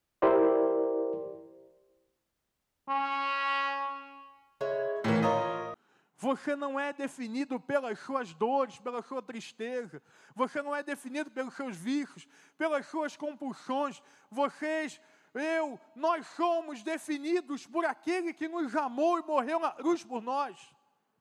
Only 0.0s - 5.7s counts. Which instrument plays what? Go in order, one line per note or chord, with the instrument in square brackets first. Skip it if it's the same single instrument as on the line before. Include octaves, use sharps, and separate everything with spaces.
[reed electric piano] E4 G4 A#4 C5 D5
[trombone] C#4
[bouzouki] G#3 E4 C#5
[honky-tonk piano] A2 E3 [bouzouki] A#3 C#4
[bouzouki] F4 A#4 C#5 [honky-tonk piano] D#5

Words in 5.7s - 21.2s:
Você não é definido pelas suas dores, pela sua tristeza. Você não é definido pelos seus vícios, pelas suas compulsões. Vocês eu, nós somos definidos por aquele que nos amou e morreu na cruz por nós.